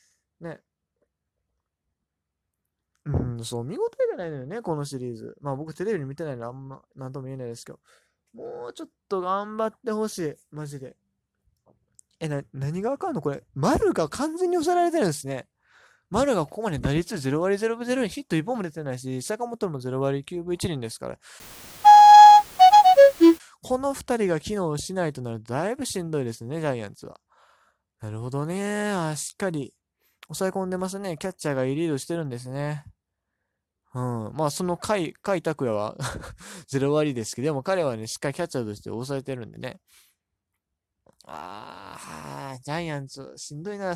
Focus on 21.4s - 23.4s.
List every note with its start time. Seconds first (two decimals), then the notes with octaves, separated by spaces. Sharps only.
21.85 G#5
22.60 F#5
22.72 G#5
22.84 F#5
22.97 C#5
23.21 E4